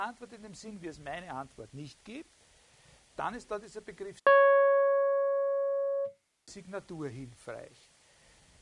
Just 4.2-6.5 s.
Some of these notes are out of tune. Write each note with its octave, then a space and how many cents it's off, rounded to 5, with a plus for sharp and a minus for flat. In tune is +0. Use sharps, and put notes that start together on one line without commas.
C#5 +0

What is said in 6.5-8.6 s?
Signatur hilfreich.